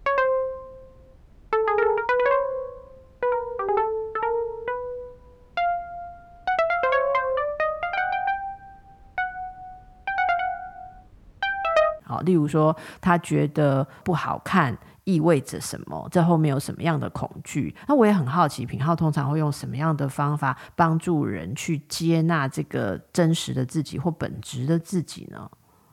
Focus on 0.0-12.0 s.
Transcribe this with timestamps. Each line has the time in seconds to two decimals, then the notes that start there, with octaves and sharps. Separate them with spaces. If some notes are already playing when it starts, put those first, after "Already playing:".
0.06 C#5
0.18 C5
1.53 A4
1.68 G#4
1.78 A#4
1.82 A4
1.98 A#4
2.09 B4
2.20 B4
2.26 C#5
2.31 C5
3.23 B4
3.32 A#4
3.59 G4
3.68 G#4
3.77 A4
4.15 A4
4.23 A#4
4.68 B4
5.57 F5
6.47 F#5
6.59 E5
6.70 F5
6.83 C5
6.92 C#5
7.15 C5
7.37 D5
7.60 D#5
7.83 F5
7.93 G5
7.97 F#5
8.12 G5
8.27 G5
9.18 F#5
10.07 G5
10.18 F#5
10.29 F5
10.39 F#5
11.43 G5
11.65 E5
11.76 D#5